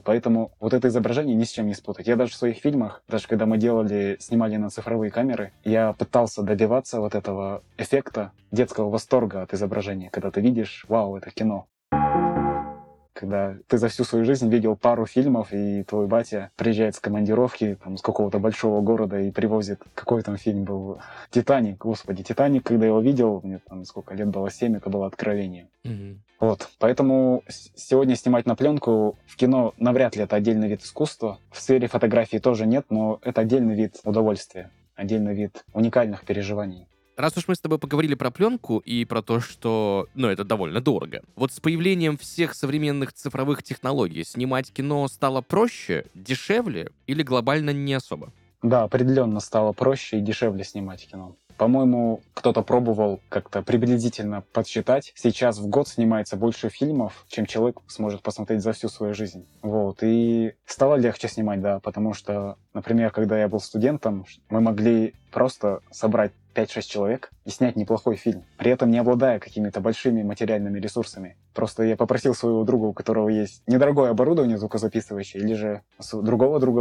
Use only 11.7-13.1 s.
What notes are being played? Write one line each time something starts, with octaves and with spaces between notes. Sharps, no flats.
D2
F3
D2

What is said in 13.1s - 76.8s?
Когда ты за всю свою жизнь видел пару фильмов, и твой батя приезжает с командировки там, с какого-то большого города и привозит, какой там фильм был, «Титаник», господи, «Титаник», когда я его видел, мне там сколько лет было, 7, это было откровение. Mm-hmm. Вот, поэтому сегодня снимать на пленку в кино навряд ли это отдельный вид искусства. В сфере фотографии тоже нет, но это отдельный вид удовольствия, отдельный вид уникальных переживаний. Раз уж мы с тобой поговорили про пленку и про то, что, ну, это довольно дорого. Вот с появлением всех современных цифровых технологий снимать кино стало проще, дешевле или глобально не особо? Да, определенно стало проще и дешевле снимать кино. По-моему, кто-то пробовал как-то приблизительно подсчитать. Сейчас в год снимается больше фильмов, чем человек сможет посмотреть за всю свою жизнь. Вот. И стало легче снимать, да, потому что, например, когда я был студентом, мы могли просто собрать 5-6 человек и снять неплохой фильм, при этом не обладая какими-то большими материальными ресурсами. Просто я попросил своего друга, у которого есть недорогое оборудование звукозаписывающее, или же другого друга,